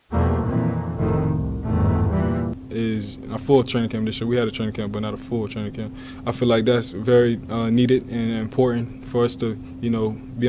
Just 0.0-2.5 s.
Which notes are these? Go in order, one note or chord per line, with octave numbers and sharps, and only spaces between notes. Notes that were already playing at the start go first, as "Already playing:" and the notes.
E2 B2 F3 G3 A3 A#3
F2 A#2 D#3 E3
F1 F2 A2 D#3
C2
G1 E2 G#2 D#3 A3
A#2 E3 G3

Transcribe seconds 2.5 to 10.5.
is a full training camp this year. We had a training camp, but not a full training camp. I feel like that's very uh, needed and important for us to, you know, be